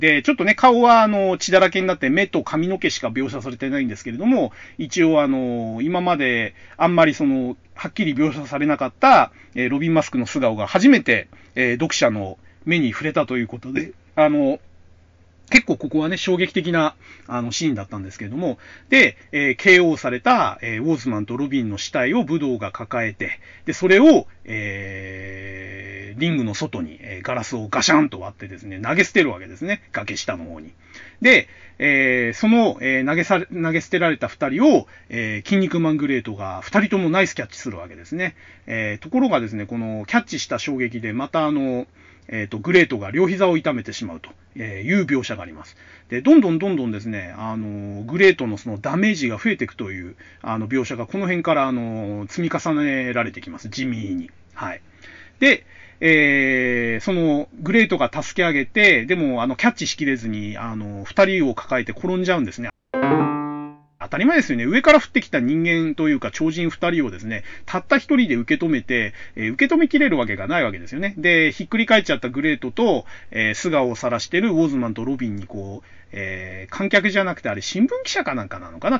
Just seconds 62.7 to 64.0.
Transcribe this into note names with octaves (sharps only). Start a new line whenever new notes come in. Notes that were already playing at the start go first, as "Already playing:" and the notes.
C4
C#3
D#3
D3